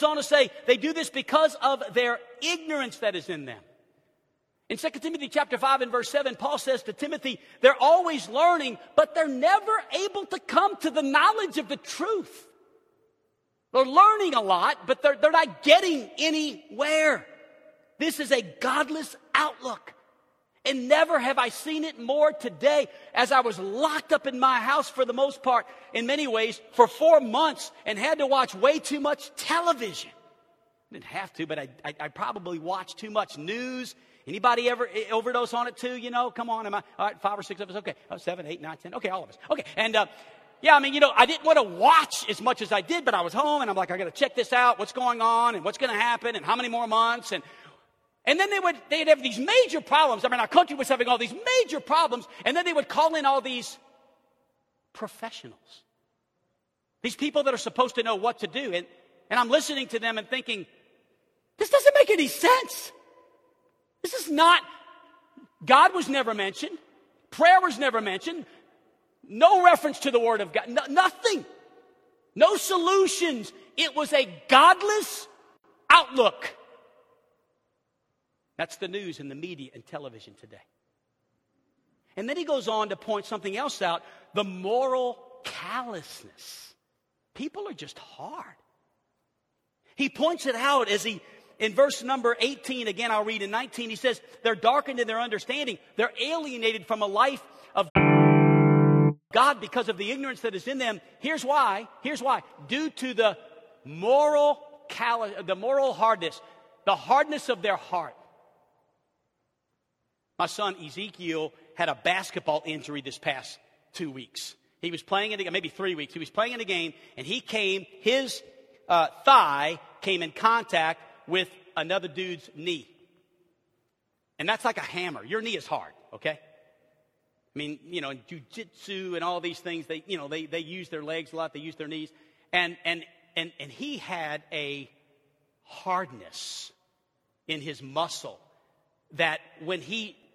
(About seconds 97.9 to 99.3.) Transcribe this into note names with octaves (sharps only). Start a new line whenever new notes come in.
D3 E3 G3